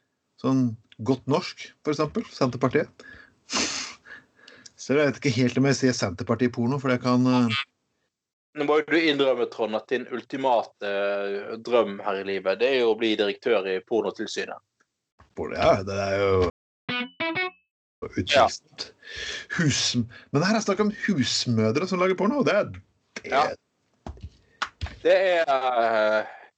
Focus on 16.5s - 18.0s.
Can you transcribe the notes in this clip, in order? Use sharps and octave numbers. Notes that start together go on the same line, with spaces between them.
B3
E4
F#4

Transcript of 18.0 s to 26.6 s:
utvilsomt. Hus... Men her er det snakk om husmødre som lager porno. Det er, det, Ja. Det er eh,